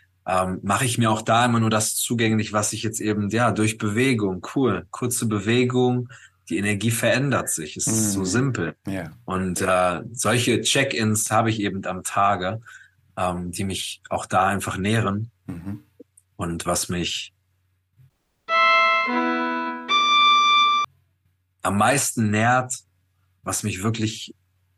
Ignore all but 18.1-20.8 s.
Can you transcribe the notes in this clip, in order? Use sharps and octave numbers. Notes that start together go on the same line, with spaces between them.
E5 C6
B3 E4
D6